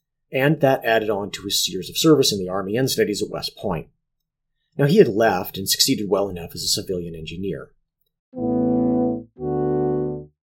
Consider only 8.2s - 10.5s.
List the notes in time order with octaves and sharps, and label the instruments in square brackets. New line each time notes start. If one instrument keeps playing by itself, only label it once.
[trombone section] A1 A2 E3 B3
D2 D3 B3 F#4